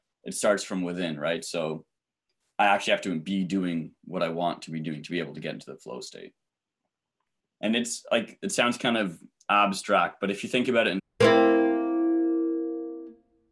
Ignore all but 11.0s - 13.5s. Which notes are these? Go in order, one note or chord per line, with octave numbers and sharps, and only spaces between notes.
A#3 C4 E4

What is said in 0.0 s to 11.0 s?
it starts from within, right? So I actually have to be doing what I want to be doing to be able to get into the flow state. And it's like it sounds kind of abstract, but if you think about it in